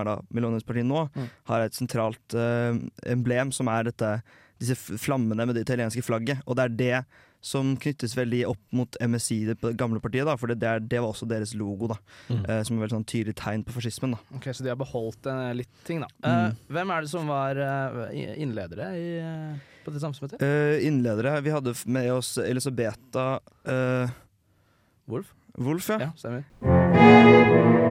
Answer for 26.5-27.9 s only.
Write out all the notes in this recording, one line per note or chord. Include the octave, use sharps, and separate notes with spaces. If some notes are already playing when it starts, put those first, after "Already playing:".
F2 C3
A#2 E3 B3 G#4
A#2 E3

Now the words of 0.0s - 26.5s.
er da Milones parti nå, Mm. har et sentralt eh, emblem som er dette disse flammene med det italienske flagget. Og det er det som knyttes veldig opp mot MSI, det gamle partiet, da, for det, er, det var også deres logo, da. Mm. Eh, som er veldig sånn tydelig tegn på fascismen. da. Ok, Så de har beholdt eh, litt ting, da. Eh, Mm. hvem er det som var eh, innledere i, eh, på det samfunnsmøtet? Eh, innledere Vi hadde med oss Elisabeta uh, Wolf? Ja. Ja, stemmer.